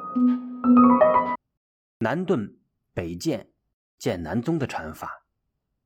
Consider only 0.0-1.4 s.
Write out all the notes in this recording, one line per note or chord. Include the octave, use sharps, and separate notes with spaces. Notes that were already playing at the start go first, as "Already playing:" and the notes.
Already playing: D#6
B3
B3 E6
D#6
C#6
B5
D#5
B5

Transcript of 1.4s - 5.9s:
南顿、北渐、剑南宗的禅法，